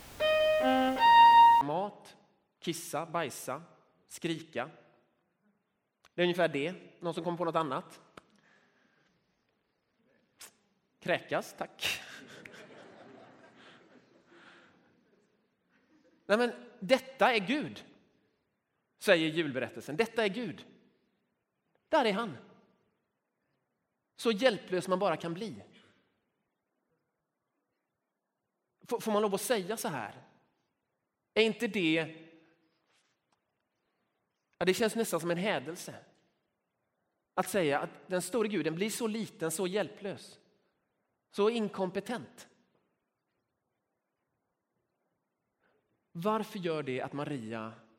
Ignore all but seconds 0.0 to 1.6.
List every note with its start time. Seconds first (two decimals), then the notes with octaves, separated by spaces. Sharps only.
0.21 D#5
0.61 C4
0.99 A#5